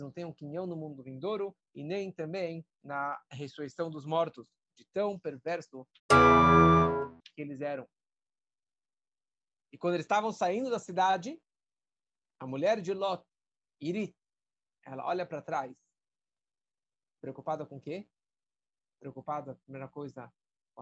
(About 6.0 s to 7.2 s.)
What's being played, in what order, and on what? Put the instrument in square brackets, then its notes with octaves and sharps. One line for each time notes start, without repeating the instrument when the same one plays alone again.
[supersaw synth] E2 [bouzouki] C#3 E4 [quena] D6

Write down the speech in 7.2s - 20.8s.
que eles eram. E quando eles estavam saindo da cidade, a mulher de Lot, Irit, ela olha para trás, preocupada com o quê? Preocupada, primeira coisa, com